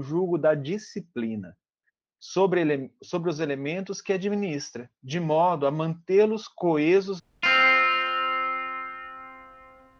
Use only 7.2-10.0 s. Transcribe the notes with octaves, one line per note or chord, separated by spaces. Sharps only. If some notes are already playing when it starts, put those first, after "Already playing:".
C4 F4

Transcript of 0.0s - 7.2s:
jugo da disciplina sobre, ele, sobre os elementos que administra, de modo a mantê-los coesos